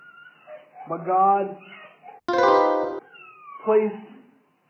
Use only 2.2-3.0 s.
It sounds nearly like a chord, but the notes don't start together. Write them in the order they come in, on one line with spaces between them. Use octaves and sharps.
F4 C5 B4 G4 D#4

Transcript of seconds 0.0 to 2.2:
But God